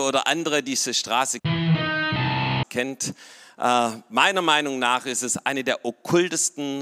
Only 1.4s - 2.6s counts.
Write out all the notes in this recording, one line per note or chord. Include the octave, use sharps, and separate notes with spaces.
E3
D#4
C2 A5